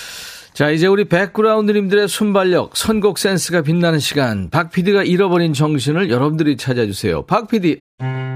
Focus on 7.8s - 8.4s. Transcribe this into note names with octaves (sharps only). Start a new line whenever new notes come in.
C3